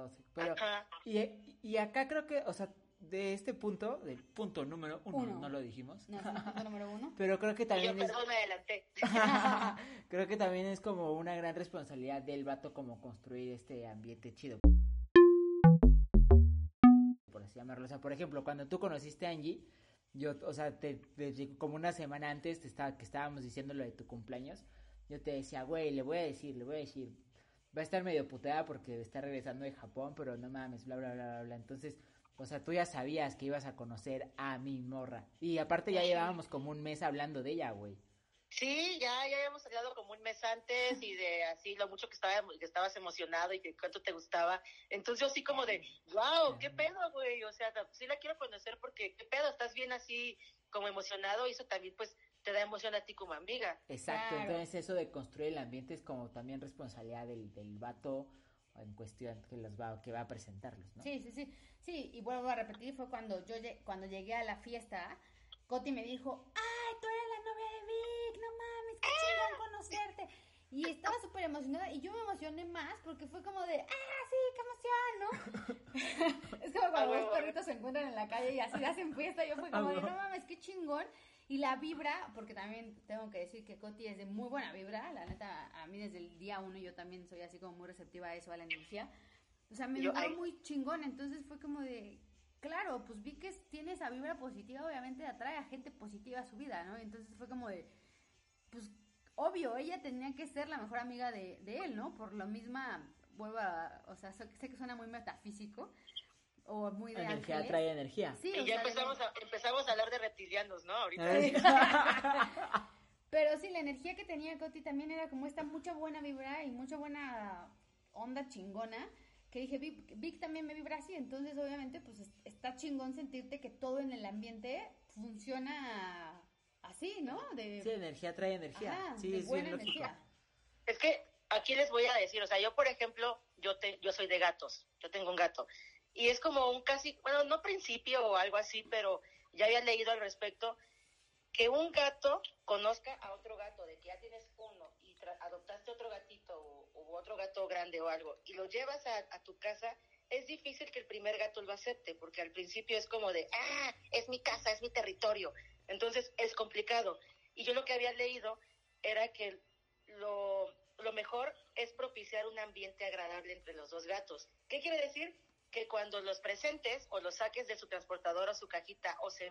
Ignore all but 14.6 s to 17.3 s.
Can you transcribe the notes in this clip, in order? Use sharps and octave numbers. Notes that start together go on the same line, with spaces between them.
A#1
F4
E3
G1
E1
D#2
B3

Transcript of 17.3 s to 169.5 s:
por así llamarlo. O sea, por ejemplo, cuando tú conociste a Angie, yo, o sea, te, te- como una semana antes te estaba, que estábamos diciendo lo de tu cumpleaños, yo te decía, güey, le voy a decir, le voy a decir, va a estar medio puteada porque está regresando de Japón, pero no mames, bla, bla, bla, bla, bla. Entonces, O sea, tú ya sabías que ibas a conocer a mi morra. Y aparte ya llevábamos como un mes hablando de ella, güey. Sí, ya, ya habíamos hablado como un mes antes y de así lo mucho que, estaba, que estabas emocionado y que cuánto te gustaba. Entonces yo así como de, wow, qué pedo, güey. O sea, sí la quiero conocer porque qué pedo, estás bien así como emocionado y eso también pues te da emoción a ti como amiga. Exacto, entonces eso de construir el ambiente es como también responsabilidad del, del vato en cuestión que los va que va a presentarlos, ¿no? Sí, sí, sí. Sí, y vuelvo a repetir, fue cuando yo cuando llegué a la fiesta, Coti me dijo, "Ay, tú eres la novia de Vic, no mames, qué chido conocerte." Y estaba súper emocionada y yo me emocioné más porque fue como de, ah, sí, qué emoción, ¿no? es como cuando los perritos se encuentran en la calle y así hacen fiesta. Yo fue como de, no mames, qué chingón. Y la vibra, porque también tengo que decir que Coti es de muy buena vibra, la neta, a mí desde el día uno yo también soy así como muy receptiva a eso, a la energía. O sea, me dio muy chingón, entonces fue como de, claro, pues vi que tiene esa vibra positiva, obviamente atrae a gente positiva a su vida, ¿no? Entonces fue como de, pues, obvio, ella tenía que ser la mejor amiga de, de él, ¿no? Por lo misma, vuelvo a, o sea, sé que suena muy metafísico, o muy de Energía atrae energía. Sí, y ya empezamos, a, empezamos a hablar de reptilianos, ¿no? Ahorita. Pero sí, la energía que tenía Coti también era como esta mucha buena vibra y mucha buena onda chingona. Que dije, Vic, también me vibra así. Entonces, obviamente, pues está chingón sentirte que todo en el ambiente funciona así, ¿no? De, sí, energía trae energía. sí, de buena energía. Es que aquí les voy a decir, o sea, yo, por ejemplo, yo, te, yo soy de gatos. Yo tengo un gato y es como un casi, bueno, no principio o algo así, pero ya había leído al respecto, que un gato conozca a otro gato, de que ya tienes uno y adoptaste otro gatito o, otro gato grande o algo y lo llevas a, tu casa, es difícil que el primer gato lo acepte, porque al principio es como de, ah, es mi casa, es mi territorio. Entonces es complicado. Y yo lo que había leído era que lo, lo mejor es propiciar un ambiente agradable entre los dos gatos. ¿Qué quiere decir? que cuando los presentes o los saques de su transportador o su cajita o se